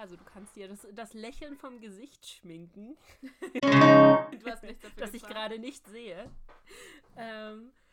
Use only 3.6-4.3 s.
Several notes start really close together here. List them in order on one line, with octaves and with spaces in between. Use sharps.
C#4 G#3 C#3 F3 D#4